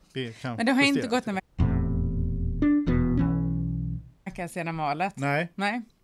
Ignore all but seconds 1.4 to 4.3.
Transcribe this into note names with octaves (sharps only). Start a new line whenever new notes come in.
D#1 E2 A2 C3
D4
D#1 E2 B2 B3
B1 E3 C#4